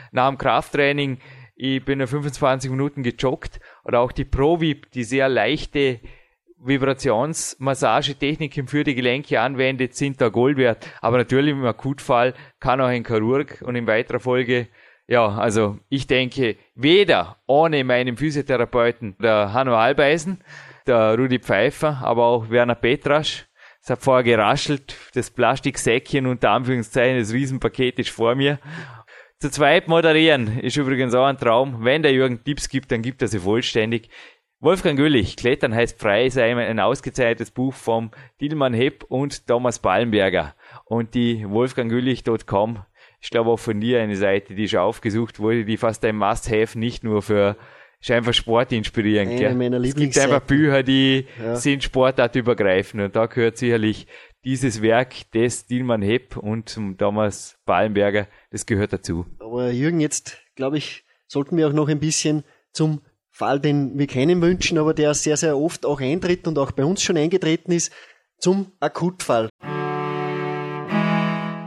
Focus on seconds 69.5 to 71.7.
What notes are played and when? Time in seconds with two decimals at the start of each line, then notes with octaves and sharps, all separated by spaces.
69.63 D3 F#3
70.88 E3 G#3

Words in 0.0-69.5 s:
nach dem Krafttraining ich bin nur 25 Minuten gejoggt oder auch die ProVip, die sehr leichte Vibrationsmassagetechniken für die Gelenke anwendet, sind da Gold wert. Aber natürlich im Akutfall kann auch ein Chirurg und in weiterer Folge ja, also ich denke, weder ohne meinen Physiotherapeuten, der Hanno Albeisen, der Rudi Pfeiffer, aber auch Werner Petrasch, es hat vorher geraschelt, das Plastiksäckchen unter Anführungszeichen, das Riesenpaket ist vor mir zu zweit moderieren ist übrigens auch ein Traum. Wenn der Jürgen Tipps gibt, dann gibt er sie vollständig. Wolfgang Güllich, Klettern heißt frei, ist ein ausgezeichnetes Buch vom Dilman Hepp und Thomas Ballenberger. Und die wolfganggüllich.com, ich glaube auch von dir eine Seite, die schon aufgesucht wurde, die fast ein Must-Have, nicht nur für, ist einfach Sport inspirieren. Eine meiner Es gibt einfach Bücher, die ja. sind sportartübergreifend und da gehört sicherlich dieses Werk des Dilman Hepp und zum Thomas Ballenberger, das gehört dazu. Aber Jürgen, jetzt glaube ich, sollten wir auch noch ein bisschen zum Fall, den wir kennen wünschen, aber der sehr, sehr oft auch eintritt und auch bei uns schon eingetreten ist, zum Akutfall.